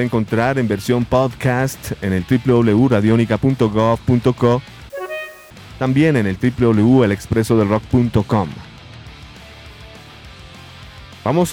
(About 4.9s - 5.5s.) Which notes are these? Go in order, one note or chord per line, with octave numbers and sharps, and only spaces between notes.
C#5
F#4
D#5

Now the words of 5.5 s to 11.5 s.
también en el www.elexpresodelrock.com. Vamos